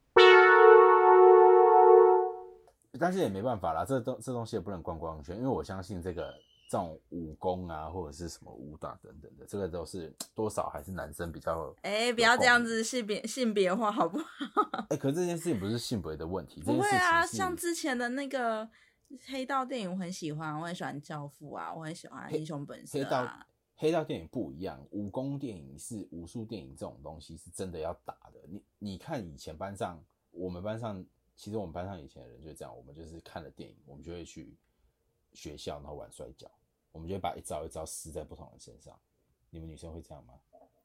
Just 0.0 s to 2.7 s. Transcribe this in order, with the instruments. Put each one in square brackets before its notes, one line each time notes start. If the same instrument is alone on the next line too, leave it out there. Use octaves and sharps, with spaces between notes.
[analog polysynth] F#4 A4 A#4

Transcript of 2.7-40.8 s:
但是也没办法啦，这东这东西也不能光光圈，因为我相信这个这种武功啊，或者是什么武打等等的，这个都是多少还是男生比较。哎、不要这样子性别性别化好不好？哎、可是这件事情不是性别的问题，不会啊，像之前的那个黑道电影我很喜欢，我很喜欢《教父》啊，我很喜欢《英雄本色黑》道啊。黑道电影不一样，武功电影是武术电影这种东西是真的要打的。你你看以前班上，我们班上其实我们班上以前的人就是这样，我们就是看了电影，我们就会去学校然后玩摔跤，我们就会把一招一招施在不同人身上。你们女生会这样吗？